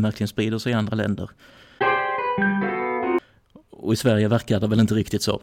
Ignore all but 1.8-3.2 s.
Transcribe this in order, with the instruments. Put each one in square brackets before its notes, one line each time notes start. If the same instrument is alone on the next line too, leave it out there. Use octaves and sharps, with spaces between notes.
[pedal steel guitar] G4 G#4 C5 D5 G5
B4
G3 G6
B3 F#4 A4 F5
C4 D#4 F4 F#4 F#5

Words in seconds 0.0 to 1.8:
verkligen sprider sig i andra länder.